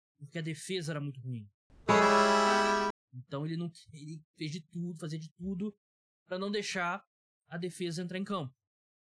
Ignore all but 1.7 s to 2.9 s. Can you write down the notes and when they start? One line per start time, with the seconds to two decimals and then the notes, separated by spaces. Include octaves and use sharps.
1.89 G#3 A3 G#4 C#5 B5 E6
2.01 G3 E4
2.46 B3 G5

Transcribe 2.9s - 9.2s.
Então ele não ele fez de tudo, fazia de tudo para não deixar a defesa entrar em campo.